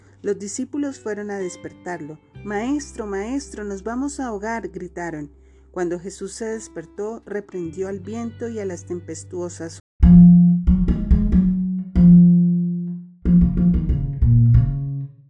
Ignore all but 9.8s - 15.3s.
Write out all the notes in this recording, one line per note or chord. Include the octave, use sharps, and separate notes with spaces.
F3
F#3
G#3
G#3
F#3
F3
F3
C#3
F3
D#3
C#3
A#2
C#3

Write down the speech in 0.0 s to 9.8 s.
Los discípulos fueron a despertarlo. Maestro, maestro, nos vamos a ahogar, gritaron. Cuando Jesús se despertó, reprendió al viento y a las tempestuosas